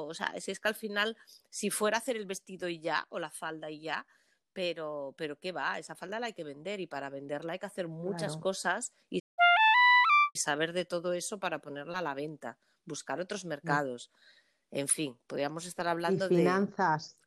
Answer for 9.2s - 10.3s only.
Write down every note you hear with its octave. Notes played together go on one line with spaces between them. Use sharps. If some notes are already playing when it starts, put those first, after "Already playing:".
F5
A5
B5
E6
D6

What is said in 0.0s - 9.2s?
O sea, es, es que al final, si fuera a hacer el vestido y ya, o la falda y ya, pero, pero ¿qué va? Esa falda la hay que vender y para venderla hay que hacer muchas cosas y